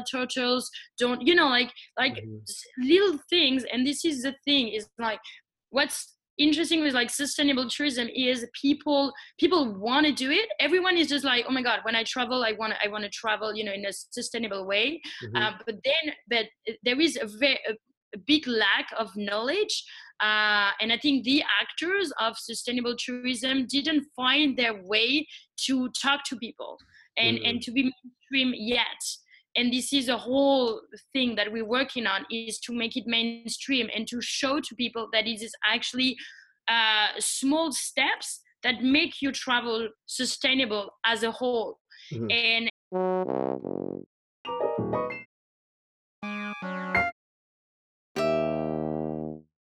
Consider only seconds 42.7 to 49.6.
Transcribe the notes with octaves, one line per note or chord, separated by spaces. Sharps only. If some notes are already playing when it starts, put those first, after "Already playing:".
F#3
C2
F#1
B4 A#5 D6 F7
A#4 D5 D#5 G#5
D#1
B4 D#5 B5 C#6
C7 E7
G#3 G#5 D6
F#3 C#4 D4
F5 C7
D#2 G4 E5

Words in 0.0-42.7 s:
turtles don't you know like like Mhm. little things and this is the thing is like what's interesting with like sustainable tourism is people people want to do it everyone is just like oh my god when i travel i want i want to travel you know in a sustainable way Mhm. uh, but then but there is a very a, a big lack of knowledge uh, and i think the actors of sustainable tourism didn't find their way to talk to people and Mhm. and to be mainstream yet and this is a whole thing that we're working on is to make it mainstream and to show to people that it is actually uh, small steps that make your travel sustainable as a whole Mhm. and